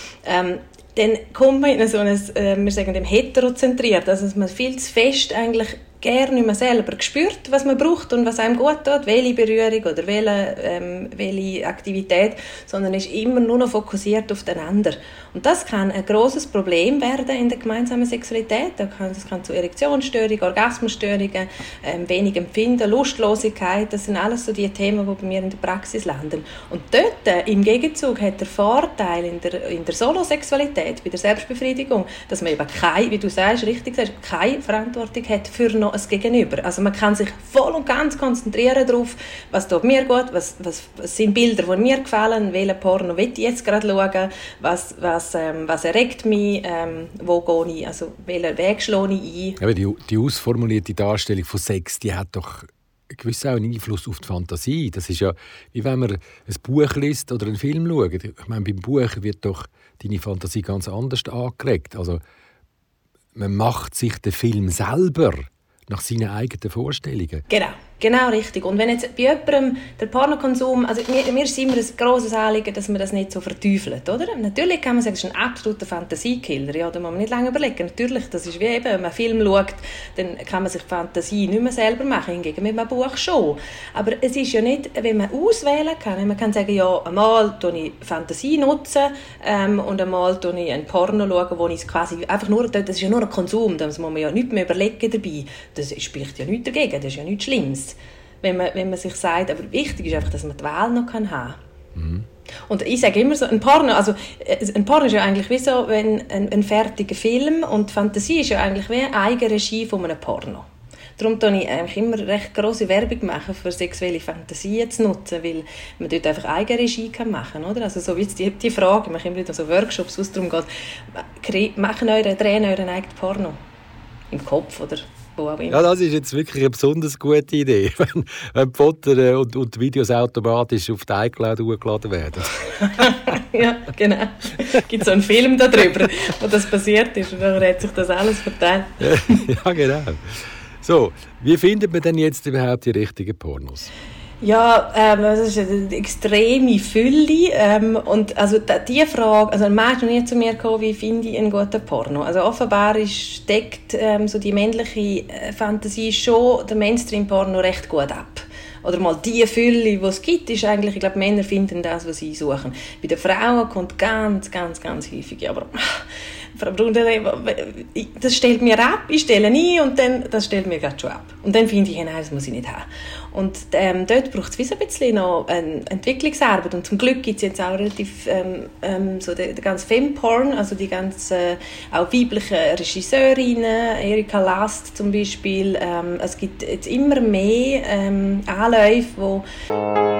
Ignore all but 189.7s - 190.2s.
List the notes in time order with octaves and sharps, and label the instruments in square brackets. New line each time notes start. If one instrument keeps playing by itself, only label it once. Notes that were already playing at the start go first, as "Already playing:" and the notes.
Already playing: [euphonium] G#2 [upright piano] A4
[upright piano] G#4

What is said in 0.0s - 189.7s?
Ähm, dann kommt man in so ein, äh, wir sagen dem heterozentriert, also dass man viel zu fest eigentlich gerne nicht mehr selber gespürt, was man braucht und was einem gut tut, welche Berührung oder welche, ähm, welche Aktivität, sondern ist immer nur noch fokussiert auf den anderen. Und das kann ein großes Problem werden in der gemeinsamen Sexualität. Das kann, zu Erektionsstörungen, Orgasmusstörungen, ähm, wenig Empfinden, Lustlosigkeit, das sind alles so die Themen, die bei mir in der Praxis landen. Und dort äh, im Gegenzug hat der Vorteil in der, in der Solosexualität, bei der Selbstbefriedigung, dass man eben keine, wie du sagst, richtig sagst, keine Verantwortung hat für noch ein Gegenüber. Also man kann sich voll und ganz konzentrieren darauf, was tut mir gut, was, was, was sind Bilder, die mir gefallen, welchen Porno will ich jetzt gerade schauen, was, was, ähm, was erregt mich, ähm, wo gehe ich, also welchen Weg schlage ich ein. Aber die, die ausformulierte Darstellung von Sex, die hat doch gewiss auch einen Einfluss auf die Fantasie. Das ist ja, wie wenn man ein Buch liest oder einen Film schaut. Ich meine, beim Buch wird doch deine Fantasie ganz anders angeregt. Also, man macht sich den Film selber nach seinen eigenen Vorstellungen. Genau. Genau, richtig. Und wenn jetzt bei jemandem der Pornokonsum, also mir, mir ist immer ein grosses Anliegen, dass man das nicht so verteufelt, oder? Natürlich kann man sagen, es ist ein absoluter Fantasiekiller, ja, da muss man nicht lange überlegen. Natürlich, das ist wie eben, wenn man einen Film schaut, dann kann man sich die Fantasie nicht mehr selber machen, hingegen mit einem Buch schon. Aber es ist ja nicht, wenn man auswählen kann, man kann sagen, ja, einmal tue ich Fantasie nutzen ähm, und einmal tue ich ein Porno schauen, wo ich quasi einfach nur, das ist ja nur ein Konsum, da muss man ja nichts mehr überlegen dabei. Das spricht ja nichts dagegen, das ist ja nichts Schlimmes wenn man, wenn man sich sagt, aber wichtig ist einfach, dass man die Wahl noch haben kann. Mhm. Und ich sage immer so, ein Porno, also äh, ein Porno ist ja eigentlich wie so wenn ein, ein fertiger Film und Fantasie ist ja eigentlich wie eine eigene Regie von einem Porno. Darum mache ich eigentlich immer recht große Werbung machen, für sexuelle Fantasien zu nutzen, weil man dort einfach eigene Regie machen kann? Also so wie die, die Frage, ich mache immer wieder so Workshops, wo es darum geht, machen eure, drehen euren eigenen Porno. Im Kopf, oder? Immer. Ja, das ist jetzt wirklich eine besonders gute Idee, wenn, wenn die Fotos äh, und, und die Videos automatisch auf die iCloud hochgeladen werden. ja, genau. Es gibt so einen Film darüber, wo das passiert ist und dann hat sich das alles verteilt. ja, genau. So, wie findet man denn jetzt überhaupt die richtigen Pornos? Ja, ähm, das ist eine extreme Fülle. Ähm, und also die Frage, also ein Mensch noch nie zu mir gekommen, wie finde ich einen guten Porno? Also offenbar ist, deckt ähm, so die männliche äh, Fantasie schon der Mainstream-Porno recht gut ab. Oder mal die Fülle, die es gibt, ist eigentlich, ich glaube, Männer finden das, was sie suchen. Bei den Frauen kommt ganz, ganz, ganz häufig, aber Frau Brunner, das stellt mir ab, ich stelle nie und dann, das stellt mir gerade schon ab. Und dann finde ich, nein, das muss ich nicht haben. Und ähm, dort braucht es ein bisschen noch eine Entwicklungsarbeit und zum Glück gibt es jetzt auch relativ ähm, ähm, so der, der ganze Femporn, also die ganzen äh, auch weiblichen Regisseurinnen, Erika Last zum Beispiel. Ähm, es gibt jetzt immer mehr ähm, Anläufe, wo